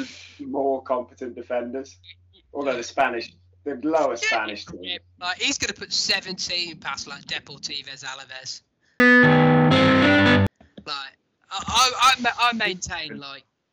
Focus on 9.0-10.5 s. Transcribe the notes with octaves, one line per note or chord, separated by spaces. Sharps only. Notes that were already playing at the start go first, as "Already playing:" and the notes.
Already playing: B3
D#3
G2 C4
D4
G2
B3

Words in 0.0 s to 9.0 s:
More competent defenders. Although the Spanish, the lower Spanish team. Like he's going to put 17 past like Deportivo Alaves.